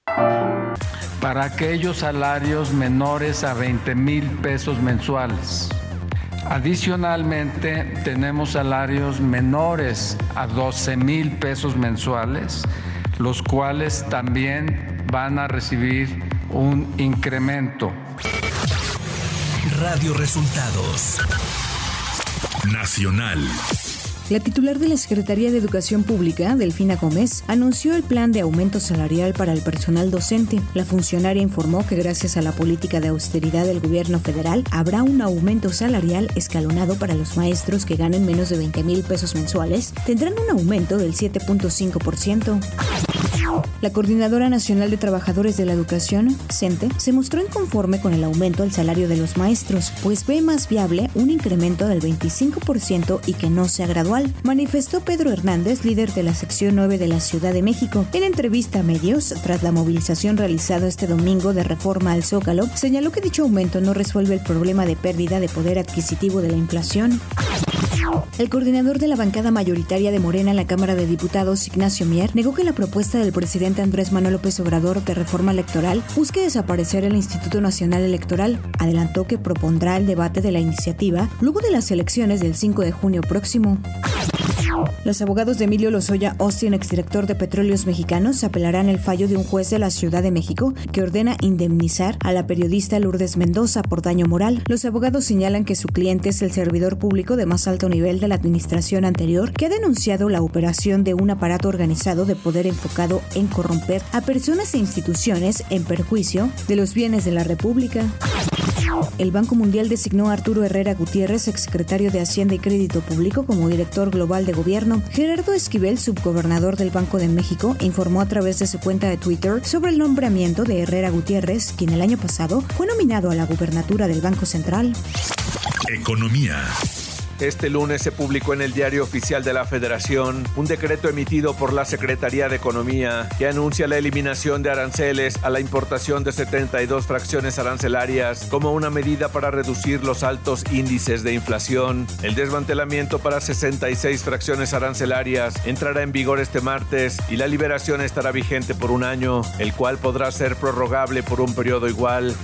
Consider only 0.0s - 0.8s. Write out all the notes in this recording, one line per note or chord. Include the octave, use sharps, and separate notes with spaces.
E5
A#2 D5
C2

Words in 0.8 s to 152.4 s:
para aquellos salarios menores a 20 mil pesos mensuales. Adicionalmente, tenemos salarios menores a 12 mil pesos mensuales, los cuales también van a recibir un incremento. Radio Resultados Nacional. La titular de la Secretaría de Educación Pública, Delfina Gómez, anunció el plan de aumento salarial para el personal docente. La funcionaria informó que gracias a la política de austeridad del gobierno federal habrá un aumento salarial escalonado para los maestros que ganen menos de 20 mil pesos mensuales. Tendrán un aumento del 7.5%. La Coordinadora Nacional de Trabajadores de la Educación, CENTE, se mostró inconforme con el aumento al salario de los maestros, pues ve más viable un incremento del 25% y que no sea gradual, manifestó Pedro Hernández, líder de la sección 9 de la Ciudad de México. En entrevista a medios, tras la movilización realizada este domingo de reforma al Zócalo, señaló que dicho aumento no resuelve el problema de pérdida de poder adquisitivo de la inflación. El coordinador de la bancada mayoritaria de Morena en la Cámara de Diputados, Ignacio Mier, negó que la propuesta del presidente Andrés Manuel López Obrador de reforma electoral busque desaparecer el Instituto Nacional Electoral. Adelantó que propondrá el debate de la iniciativa luego de las elecciones del 5 de junio próximo. Los abogados de Emilio Lozoya Austin, exdirector de Petróleos Mexicanos, apelarán el fallo de un juez de la Ciudad de México que ordena indemnizar a la periodista Lourdes Mendoza por daño moral. Los abogados señalan que su cliente es el servidor público de más alto nivel de la administración anterior que ha denunciado la operación de un aparato organizado de poder enfocado en corromper a personas e instituciones en perjuicio de los bienes de la República. El Banco Mundial designó a Arturo Herrera Gutiérrez, exsecretario de Hacienda y Crédito Público, como director global de gobierno. Gerardo Esquivel, subgobernador del Banco de México, informó a través de su cuenta de Twitter sobre el nombramiento de Herrera Gutiérrez, quien el año pasado fue nominado a la gubernatura del Banco Central. Economía. Este lunes se publicó en el Diario Oficial de la Federación un decreto emitido por la Secretaría de Economía que anuncia la eliminación de aranceles a la importación de 72 fracciones arancelarias como una medida para reducir los altos índices de inflación. El desmantelamiento para 66 fracciones arancelarias entrará en vigor este martes y la liberación estará vigente por un año, el cual podrá ser prorrogable por un periodo igual.